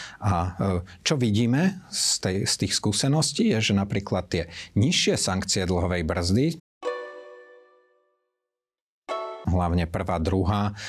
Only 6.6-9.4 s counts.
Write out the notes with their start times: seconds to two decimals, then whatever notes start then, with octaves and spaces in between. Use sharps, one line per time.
6.83 F#4 B4 D5
9.09 F#4 A4 E5